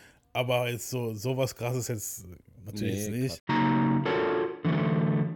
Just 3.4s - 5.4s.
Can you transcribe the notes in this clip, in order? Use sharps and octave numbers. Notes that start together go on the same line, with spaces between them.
C#3 F#3 A#3 D#4 A#5
D4 F4 F#4 A4 A#4 C#5
D3 E3 F#3 A3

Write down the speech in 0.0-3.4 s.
Aber jetzt so sowas krasses jetzt natürlich Nee, nicht.